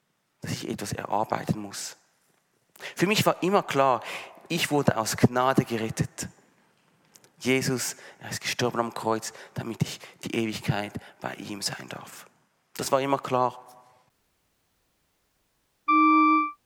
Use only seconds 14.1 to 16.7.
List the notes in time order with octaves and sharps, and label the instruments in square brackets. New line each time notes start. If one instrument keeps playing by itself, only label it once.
[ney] D#4 [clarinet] D6